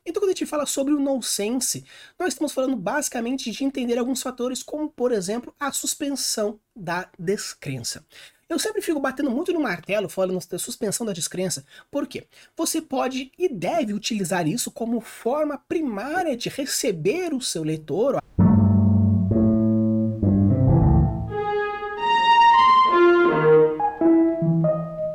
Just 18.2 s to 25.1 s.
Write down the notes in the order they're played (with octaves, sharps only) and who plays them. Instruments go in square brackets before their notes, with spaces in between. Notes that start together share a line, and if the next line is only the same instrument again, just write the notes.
[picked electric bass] G2 F#3 G3 A3
A2
G2
C3
F#1 E3
C#2 A2 E3
[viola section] G#4
A#5
C6
F4
D#3
[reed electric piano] G#5
E4
E3
D#5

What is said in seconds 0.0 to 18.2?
Então, quando a gente fala sobre o nonsense, nós estamos falando basicamente de entender alguns fatores, como, por exemplo, a suspensão da descrença. Eu sempre fico batendo muito no martelo falando da suspensão da descrença. Por quê? Você pode e deve utilizar isso como forma primária de receber o seu leitor, ou